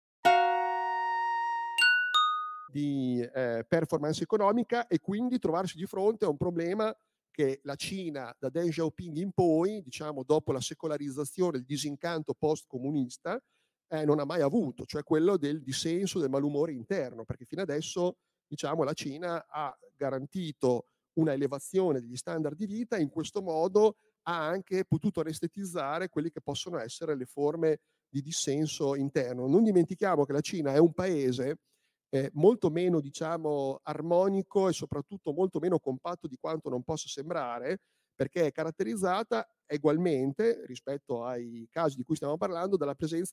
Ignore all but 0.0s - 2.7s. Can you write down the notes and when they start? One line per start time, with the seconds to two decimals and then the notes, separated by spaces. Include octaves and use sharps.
0.25 F#4 F5 A#5
1.78 F#6 F7
2.14 D#6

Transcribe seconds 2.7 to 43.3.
di eh, performance economica e quindi trovarsi di fronte a un problema che la Cina da Deng Xiaoping in poi, diciamo dopo la secolarizzazione, il disincanto post-comunista, eh, non ha mai avuto, cioè quello del dissenso, del malumore interno, perché fino adesso diciamo, la Cina ha garantito una elevazione degli standard di vita e in questo modo ha anche potuto anestetizzare quelle che possono essere le forme di dissenso interno. Non dimentichiamo che la Cina è un paese eh, molto meno diciamo, armonico e soprattutto molto meno compatto di quanto non possa sembrare, perché è caratterizzata ugualmente rispetto ai casi di cui stiamo parlando dalla presenza